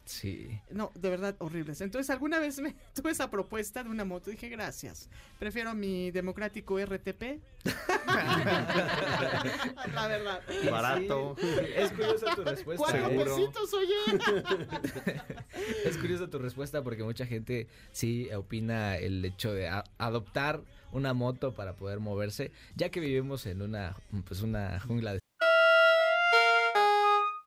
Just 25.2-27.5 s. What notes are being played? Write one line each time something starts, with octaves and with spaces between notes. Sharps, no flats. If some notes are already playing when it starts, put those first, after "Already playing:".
E5 F6
F5
A#4
G#4
D#6